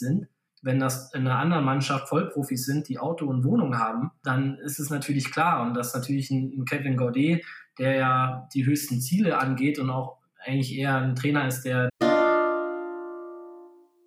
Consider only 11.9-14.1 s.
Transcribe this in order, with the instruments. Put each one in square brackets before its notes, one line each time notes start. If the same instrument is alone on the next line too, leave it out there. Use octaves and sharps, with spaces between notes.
[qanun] D4 F4 D#5